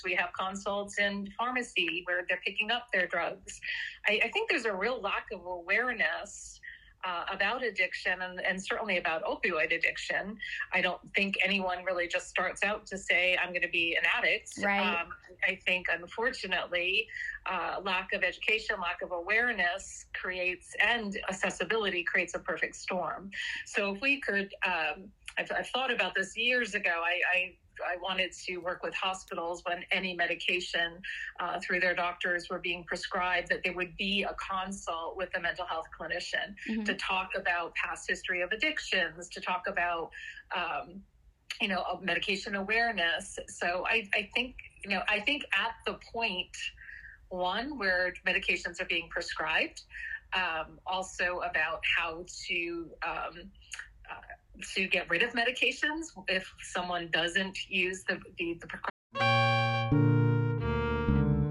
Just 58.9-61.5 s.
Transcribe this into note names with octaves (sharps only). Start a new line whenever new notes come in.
A#2 C#5 G5
A#2 D3 A#4
D2 A#3
C#2 D3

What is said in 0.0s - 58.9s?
We have consults in pharmacy where they're picking up their drugs. I, I think there's a real lack of awareness uh, about addiction and, and, certainly about opioid addiction. I don't think anyone really just starts out to say, I'm going to be an addict. Right. Um, I think, unfortunately, uh, lack of education, lack of awareness creates, and accessibility creates a perfect storm. So if we could, um, I've, I've, thought about this years ago. I, I I wanted to work with hospitals when any medication uh, through their doctors were being prescribed, that there would be a consult with a mental health clinician mm-hmm. to talk about past history of addictions, to talk about, um, you know, medication awareness. So I, I think, you know, I think at the point one where medications are being prescribed, um, also about how to um, uh, to get rid of medications if someone doesn't use the, the, the